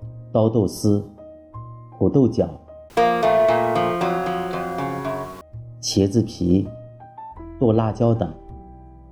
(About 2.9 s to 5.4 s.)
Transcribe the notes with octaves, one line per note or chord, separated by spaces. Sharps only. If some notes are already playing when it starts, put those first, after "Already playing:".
F3 A#3
A#2 A3
A#2
F3
F2 F#3
F3
F2
C#3
F#2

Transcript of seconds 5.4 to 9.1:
茄子皮、剁辣椒等。